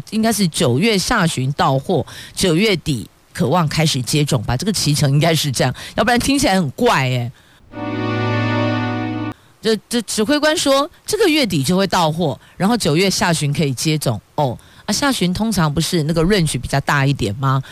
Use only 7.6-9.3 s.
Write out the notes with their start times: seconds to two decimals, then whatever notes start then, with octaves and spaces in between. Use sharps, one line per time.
7.74 A2 B3 D4 D#4 F#4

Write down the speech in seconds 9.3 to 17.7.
这这指挥官说，这个月底就会到货，然后九月下旬可以接种哦。啊，下旬通常不是那个 range 比较大一点吗？